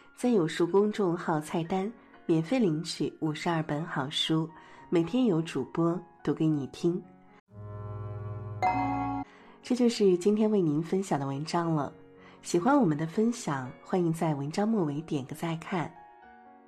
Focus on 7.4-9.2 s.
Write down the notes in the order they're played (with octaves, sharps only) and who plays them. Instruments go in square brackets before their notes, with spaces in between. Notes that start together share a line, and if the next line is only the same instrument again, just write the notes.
[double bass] B1 G#2
[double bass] A#1 C#4 [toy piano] F#5 A#5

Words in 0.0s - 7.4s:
在有书公众号菜单免费领取五十二本好书，每天有主播读给你听。